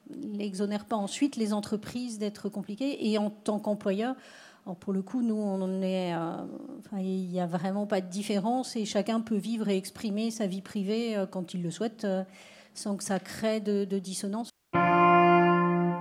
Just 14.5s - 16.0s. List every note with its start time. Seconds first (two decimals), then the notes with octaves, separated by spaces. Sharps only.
14.75 F3 D4 F4